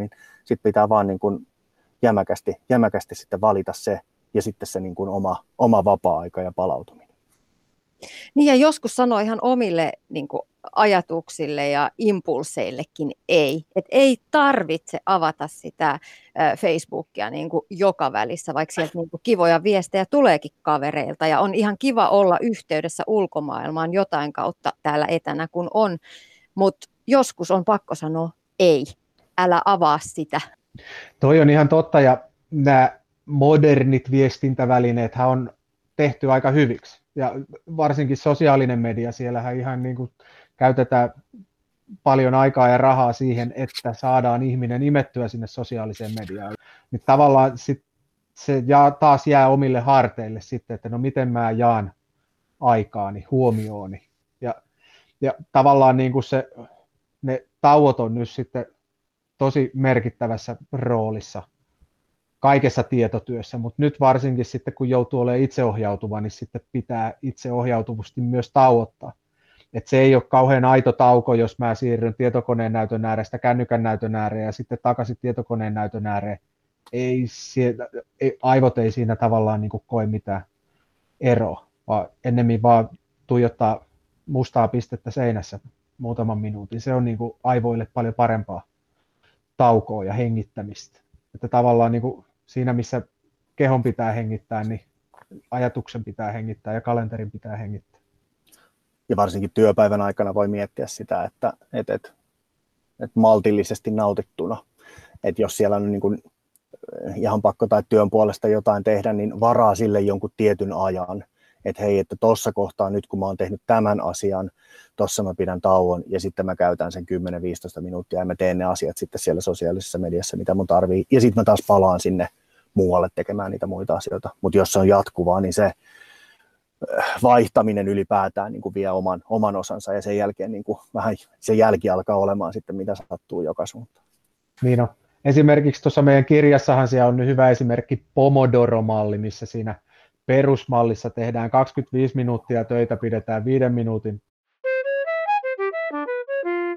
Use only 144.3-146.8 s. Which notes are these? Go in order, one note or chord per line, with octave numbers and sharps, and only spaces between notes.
C5
C#5
E5
G#5
C5
G4
E5
D4
B4
C#5
F4